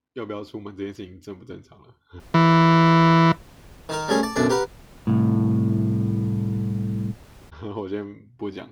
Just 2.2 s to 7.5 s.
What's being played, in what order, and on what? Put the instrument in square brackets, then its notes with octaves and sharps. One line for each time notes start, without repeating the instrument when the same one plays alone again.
[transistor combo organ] E3
[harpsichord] D#3 D#4 A#4
G3 A3 C#4 G#4 A#4
D5 A5
B1 F#2 D3 D4 D5
G4 A#4 B4 F#5
[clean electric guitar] C2 A2